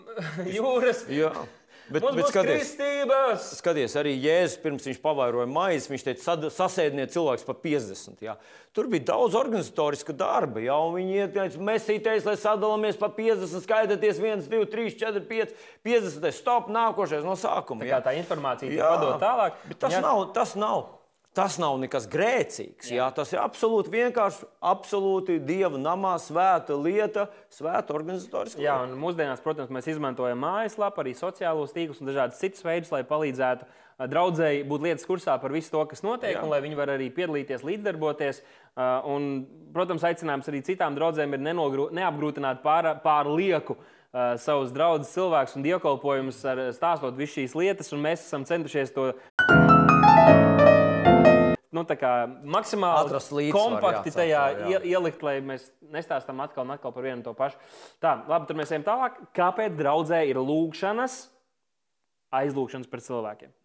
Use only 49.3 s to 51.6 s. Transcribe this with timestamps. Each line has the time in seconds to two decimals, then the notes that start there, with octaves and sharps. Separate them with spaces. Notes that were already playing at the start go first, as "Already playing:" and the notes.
49.39 F#6
49.49 E2 C#3 E3 G#3 F6
49.69 E6
49.89 D#6
50.03 G#5
50.08 A5
50.17 E5
50.27 G#2 E3 A3 C#4 D#5
50.59 D5
50.66 D#5
51.05 E2 C3 F3 A3 F5
51.25 D#5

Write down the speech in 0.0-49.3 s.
jūras. Jā. Bet, Mums bet skaties, kristības. skaties, arī Jēzus pirms viņš pavairoja maizi, viņš teica, sasēdiniet cilvēks pa 50. Jā. Tur bija daudz organizatoriska darba, jā, un viņi ieteica, mesīties, lai sadalāmies pa 50, skaitieties 1, 2, 3, 4, 5, 50, stop, nākošais no sākuma. Tā kā tā informācija padod tālāk. Bet tas jā. nav, tas nav. Tas nav nekas grēcīgs. Jā. Jā, tas ir absolūti vienkārši, absolūti dieva namā svēta lieta, svēta organizatoriska. Jā, un mūsdienās, protams, mēs izmantojam mājaslapu, arī sociālos tīklus un dažādas citas veidus, lai palīdzētu draudzēji būt lietas kursā par visu to, kas notiek, Jā. un lai viņi var arī piedalīties, līdzdarboties. Un, protams, aicinājums arī citām draudzēm ir neapgrūtināt pār, pār savus draugus, cilvēkus un dievkalpojumus, stāstot visas šīs lietas. Mēs esam centušies to